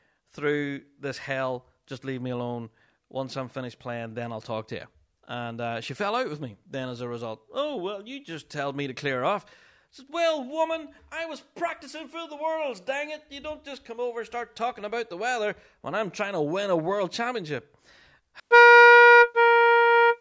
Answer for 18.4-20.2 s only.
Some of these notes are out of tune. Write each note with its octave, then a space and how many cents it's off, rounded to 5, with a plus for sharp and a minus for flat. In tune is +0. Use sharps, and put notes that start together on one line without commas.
A#4 +40
A#4 +10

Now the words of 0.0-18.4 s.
through this hell. Just leave me alone. Once I'm finished playing, then I'll talk to you. And uh, she fell out with me. Then, as a result, oh well, you just tell me to clear off. Says, well, woman, I was practicing for the Worlds, dang it. You don't just come over and start talking about the weather when I'm trying to win a world championship.